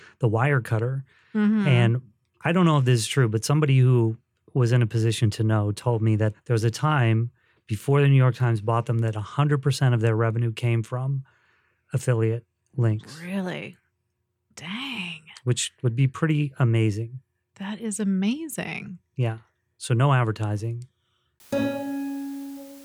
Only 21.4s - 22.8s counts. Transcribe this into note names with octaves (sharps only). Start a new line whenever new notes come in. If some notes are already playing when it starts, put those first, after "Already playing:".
C#4